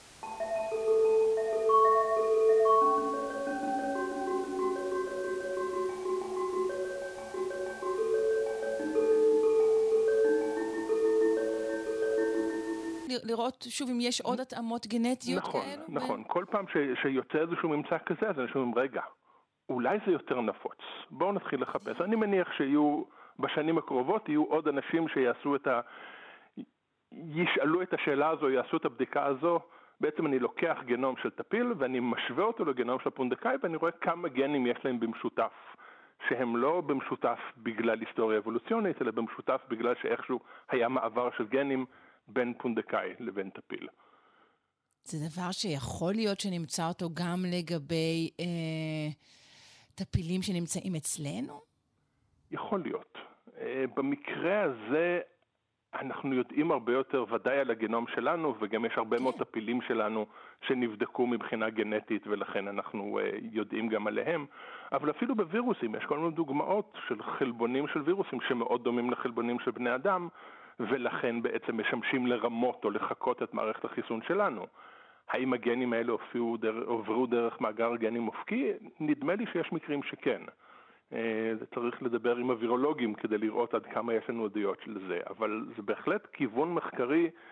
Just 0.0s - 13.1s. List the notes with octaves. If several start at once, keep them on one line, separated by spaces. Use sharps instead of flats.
A5
E5
A5
A4
A4
A5
A5
E5
A4
C#6
E5
E5
A4
A4
E5
C#6
C#4
C#4
C#5
C#5
C#4
C#4
C#5
F#4
C#4
F#4
C#4
F#4
C#5
F#4
C#5
F#4
C#5
F#4
F#4
G#5
F#4
G#5
F#4
F#4
C#5
C#5
G#5
G#5
F#4
C#5
G#5
F#4
A4
C#5
C#5
G#5
C#5
D#4
A4
D#4
D#4
A4
G#5
G#5
A4
C#5
D#4
G#5
E4
E4
A4
E4
E4
C#5
C#5
E4
A4
C#5
E4
E4
E4
E4
E4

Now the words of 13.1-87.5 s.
לראות שוב אם יש עוד התאמות גנטיות נכון, כאלו. נכון, נכון. ו... כל פעם ש, שיוצא איזשהו ממצא כזה, אז אנשים אומרים, רגע, אולי זה יותר נפוץ. בואו נתחיל לחפש. אני מניח שיהיו, בשנים הקרובות יהיו עוד אנשים שיעשו את ה... ישאלו את השאלה הזו, יעשו את הבדיקה הזו. בעצם אני לוקח גנום של טפיל ואני משווה אותו לגנום של הפונדקאי ואני רואה כמה גנים יש להם במשותף. שהם לא במשותף בגלל היסטוריה אבולוציונית, אלא במשותף בגלל שאיכשהו היה מעבר של גנים בין פונדקאי לבין טפיל. זה דבר שיכול להיות שנמצא אותו גם לגבי אה, טפילים שנמצאים אצלנו? יכול להיות. אה, במקרה הזה אנחנו יודעים הרבה יותר ודאי על הגנום שלנו, וגם יש הרבה כן. מאוד טפילים שלנו שנבדקו מבחינה גנטית, ולכן אנחנו uh, יודעים גם עליהם. אבל אפילו בווירוסים, יש כל מיני דוגמאות של חלבונים של וירוסים שמאוד דומים לחלבונים של בני אדם, ולכן בעצם משמשים לרמות או לחקות את מערכת החיסון שלנו. האם הגנים האלה הופיעו, דר, עוברו דרך מאגר גנים אופקי? נדמה לי שיש מקרים שכן. אה, זה צריך לדבר עם הווירולוגים כדי לראות עד כמה יש לנו עדויות של זה, אבל זה בהחלט כיוון מחקרי